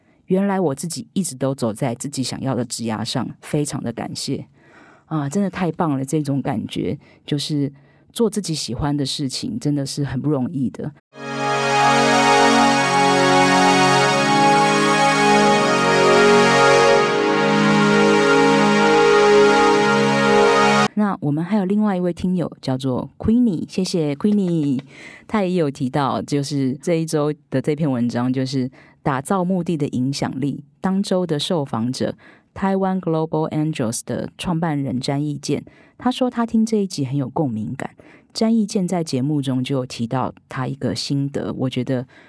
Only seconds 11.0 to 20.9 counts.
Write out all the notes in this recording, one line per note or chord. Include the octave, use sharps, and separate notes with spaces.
C#3 A#3 C#4 D#5 G#5
F#5 A#5
G#5 C#6
G#5 C#6
C#3 F#3 C#4
F#5 A#5
D#5 G#5
F#5 A#5
D#3 G#3 C#4 G#5 C#6
G#5 C#6
D#5 G#5
C#5 F#5
C#3 F#3 A#3 A#4 D#5
G#4 C#5
G#4
D#3 G#3 C#4
A#4
A#4
D#3 G#3 C#4
G#4
A#4
C#3 G#3 C#4
A#4 D#5
C#5 F#5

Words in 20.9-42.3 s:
那我们还有另外一位听友叫做 Queenie，谢谢 Queenie，他也有提到，就是这一周的这篇文章，就是打造目的的影响力。当周的受访者 台湾 Global Angels 的创办人詹义健，他说他听这一集很有共鸣感。詹义健在节目中就有提到他一个心得，我觉得